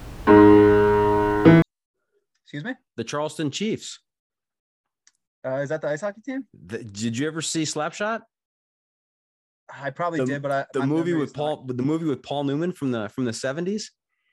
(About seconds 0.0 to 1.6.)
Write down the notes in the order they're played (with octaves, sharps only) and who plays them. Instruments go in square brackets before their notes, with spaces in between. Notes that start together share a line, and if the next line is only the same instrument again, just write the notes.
[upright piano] G#2 G#3
E3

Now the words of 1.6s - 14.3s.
On, excuse me? The Charleston Chiefs. Uh, is that the ice hockey team? The, did you ever see Slapshot? I probably the, did, but I, the movie with Paul, not. the movie with Paul Newman from the from the seventies.